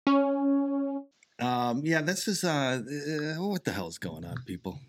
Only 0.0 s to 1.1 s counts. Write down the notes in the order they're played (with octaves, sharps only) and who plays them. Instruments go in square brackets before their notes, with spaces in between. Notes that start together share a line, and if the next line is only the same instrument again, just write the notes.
[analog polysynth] C#4